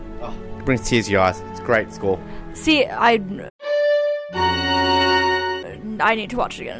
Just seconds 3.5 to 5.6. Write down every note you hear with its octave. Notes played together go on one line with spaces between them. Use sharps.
D5
F2 C#4 F#4 A#5 F#6 A#6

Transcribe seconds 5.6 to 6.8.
I need to watch it again.